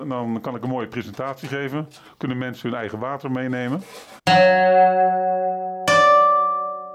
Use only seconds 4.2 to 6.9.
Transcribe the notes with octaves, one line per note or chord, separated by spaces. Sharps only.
F#3
D5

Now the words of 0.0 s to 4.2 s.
En dan kan ik een mooie presentatie geven. Kunnen mensen hun eigen water meenemen.